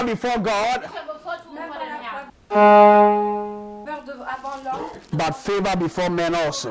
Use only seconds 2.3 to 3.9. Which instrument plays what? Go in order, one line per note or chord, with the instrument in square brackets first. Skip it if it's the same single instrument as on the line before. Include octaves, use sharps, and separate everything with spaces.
[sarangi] G#3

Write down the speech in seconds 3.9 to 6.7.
faveur de, avant l'homme. but favor before men also.